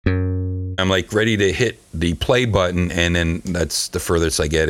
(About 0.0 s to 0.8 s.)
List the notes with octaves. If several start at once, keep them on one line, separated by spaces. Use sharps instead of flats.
F#2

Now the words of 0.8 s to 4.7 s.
I'm like ready to hit the play button, and then that's the furthest I get